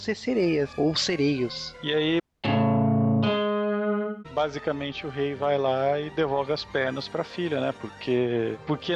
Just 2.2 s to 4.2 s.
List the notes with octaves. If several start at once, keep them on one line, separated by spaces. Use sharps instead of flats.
A2 C#3
G#3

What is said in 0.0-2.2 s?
ser sereias ou sereios. E aí,